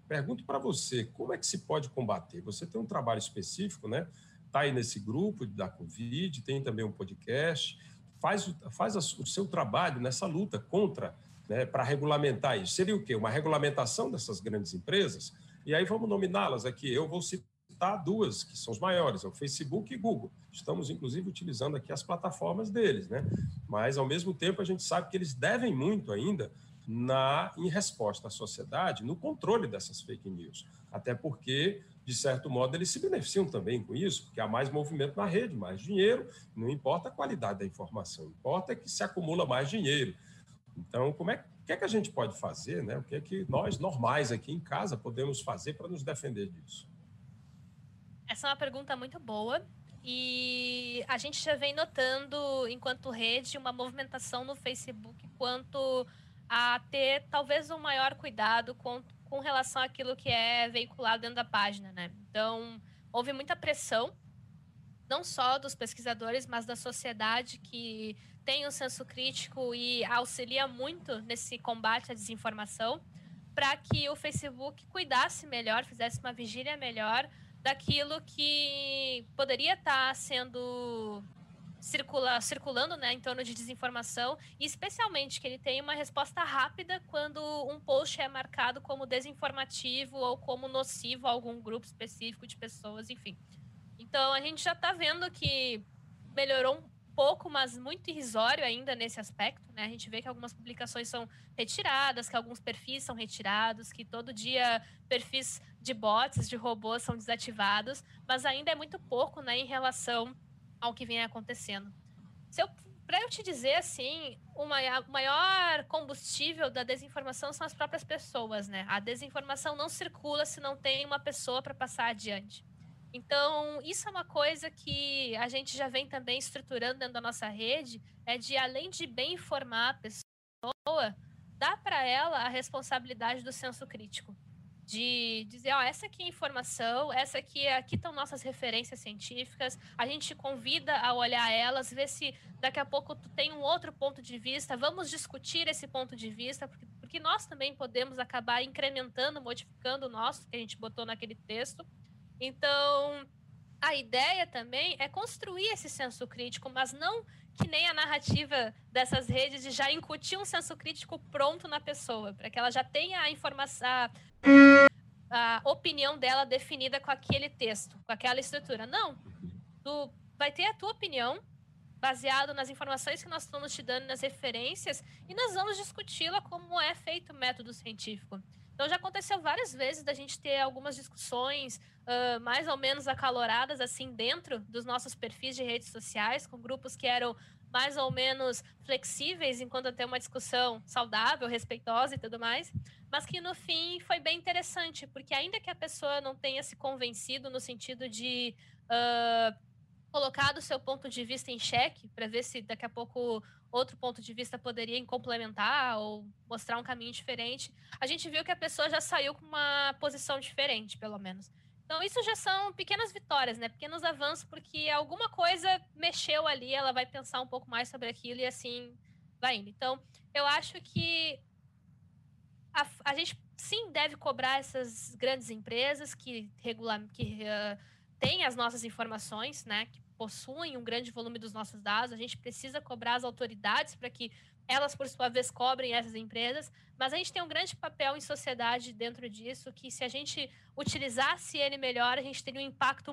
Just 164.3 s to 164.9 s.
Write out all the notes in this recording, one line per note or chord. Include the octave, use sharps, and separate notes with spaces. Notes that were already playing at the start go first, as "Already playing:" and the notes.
C#4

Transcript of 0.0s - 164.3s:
Pergunto para você, como é que se pode combater? Você tem um trabalho específico, né? Está aí nesse grupo da Covid, tem também um podcast, faz, faz o seu trabalho nessa luta contra, né, para regulamentar isso. Seria o quê? Uma regulamentação dessas grandes empresas? E aí vamos nominá-las aqui. Eu vou citar duas, que são os maiores, é o Facebook e Google. Estamos, inclusive, utilizando aqui as plataformas deles, né? Mas, ao mesmo tempo, a gente sabe que eles devem muito ainda na em resposta à sociedade no controle dessas fake news. Até porque de certo modo, eles se beneficiam também com isso, porque há mais movimento na rede, mais dinheiro, não importa a qualidade da informação, importa que se acumula mais dinheiro. Então, como é, que é que a gente pode fazer, né? O que é que nós, normais aqui em casa, podemos fazer para nos defender disso? Essa é uma pergunta muito boa. E a gente já vem notando, enquanto rede, uma movimentação no Facebook quanto a ter talvez um maior cuidado com, com relação àquilo que é veiculado dentro da página, né? Então, houve muita pressão, não só dos pesquisadores, mas da sociedade que tem um senso crítico e auxilia muito nesse combate à desinformação, para que o Facebook cuidasse melhor, fizesse uma vigília melhor daquilo que poderia estar sendo circula, circulando né, em torno de desinformação, e especialmente que ele tem uma resposta rápida quando um post é marcado como desinformativo ou como nocivo a algum grupo específico de pessoas, enfim. Então a gente já está vendo que melhorou um pouco, mas muito irrisório ainda nesse aspecto. Né? A gente vê que algumas publicações são retiradas, que alguns perfis são retirados, que todo dia perfis de bots, de robôs são desativados, mas ainda é muito pouco né, em relação ao que vem acontecendo. Se eu para eu te dizer assim, o maior combustível da desinformação são as próprias pessoas, né? A desinformação não circula se não tem uma pessoa para passar adiante. Então, isso é uma coisa que a gente já vem também estruturando dentro da nossa rede, é de além de bem informar a pessoa, dar para ela a responsabilidade do senso crítico. De dizer, ó, essa aqui é informação, essa aqui, aqui estão nossas referências científicas, a gente convida a olhar elas, ver se daqui a pouco tu tem um outro ponto de vista, vamos discutir esse ponto de vista, porque, porque nós também podemos acabar incrementando, modificando o nosso, que a gente botou naquele texto, então, a ideia também é construir esse senso crítico, mas não que nem a narrativa dessas redes de já incutir um senso crítico pronto na pessoa, para que ela já tenha a informação,